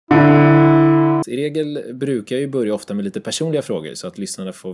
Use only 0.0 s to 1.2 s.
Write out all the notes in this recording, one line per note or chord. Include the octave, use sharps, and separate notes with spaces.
D3 E4